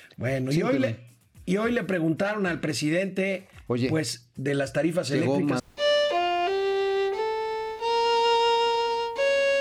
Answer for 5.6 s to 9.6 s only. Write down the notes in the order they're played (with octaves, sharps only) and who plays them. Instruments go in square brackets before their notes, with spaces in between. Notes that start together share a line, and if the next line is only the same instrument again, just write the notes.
[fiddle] D5
F4
G4
A4
A#4
C#5